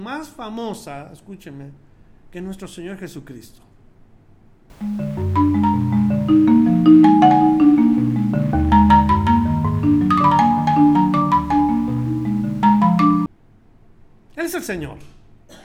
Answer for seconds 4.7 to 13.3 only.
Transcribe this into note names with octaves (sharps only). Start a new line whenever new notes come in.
G#3
D3
F#2
D4 B5
G#3
A#5
B2
G#3
D3
D#4
A#3
F3
D#4
G#3 G#5
D3 F#5
G#5
D#4
D4
A#3
B2
G#3
D3
D#2
G#3 A#5
D3 A#5
F#2 B5
A#3 A#5
D#3
G#2
D4
F#3
D#6
D6
D3 B5
A#5
A#3 G#5
D#3
G#5
D4
F#3 A#5
D3 D6
D2 B5
D4 G#5
A#3
B2
D#4
G#3
D3
G#3 A#5
F3 B5
D4 D6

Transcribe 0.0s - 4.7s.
más famosa, escúcheme, que nuestro Señor Jesucristo.